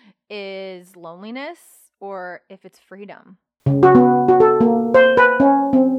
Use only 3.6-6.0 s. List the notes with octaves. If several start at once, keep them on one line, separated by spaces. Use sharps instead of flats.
C#3
F#4
B3
F#4
A4
A#3
C5
B4
C#4
C4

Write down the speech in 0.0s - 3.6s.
is loneliness or if it's freedom.